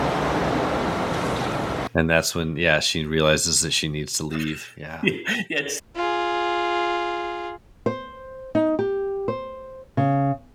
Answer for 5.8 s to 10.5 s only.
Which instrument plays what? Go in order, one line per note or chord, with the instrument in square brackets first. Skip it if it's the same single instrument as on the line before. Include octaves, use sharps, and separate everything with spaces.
[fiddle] F4 G#4
[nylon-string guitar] C5
D#4
G4
C5
C#3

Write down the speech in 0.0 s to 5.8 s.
and that's when yeah she realizes that she needs to leave. Yeah, yeah, it's